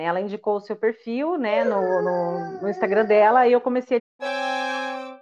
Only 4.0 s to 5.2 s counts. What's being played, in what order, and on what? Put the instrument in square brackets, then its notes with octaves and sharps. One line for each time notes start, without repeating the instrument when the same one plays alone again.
[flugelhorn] C4 [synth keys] C#5 [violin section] G5 D6 E6 [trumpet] G#5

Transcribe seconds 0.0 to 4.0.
Ela indicou o seu perfil, né, no, no, no Instagram dela, e eu comecei a